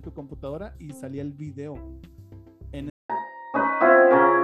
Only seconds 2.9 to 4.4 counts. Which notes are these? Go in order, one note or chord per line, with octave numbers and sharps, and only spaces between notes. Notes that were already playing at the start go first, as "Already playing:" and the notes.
A#5
C#4 D#4 B4
B3 C4 E4 F4
C#3 C#4 A#4